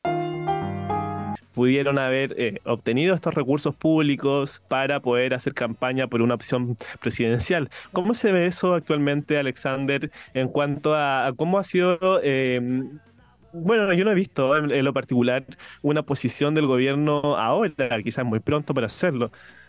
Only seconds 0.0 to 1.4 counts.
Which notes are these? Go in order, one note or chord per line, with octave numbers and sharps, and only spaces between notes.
D#3 F4 F5
D#3
G4 G5
G2
D#3 G#4 G#5
G#3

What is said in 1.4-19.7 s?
pudieron haber eh, obtenido estos recursos públicos para poder hacer campaña por una opción presidencial. ¿Cómo se ve eso actualmente, Alexander, en cuanto a, cómo ha sido... Em, bueno, yo no he visto en, lo particular una posición del gobierno ahora, quizás muy pronto para hacerlo.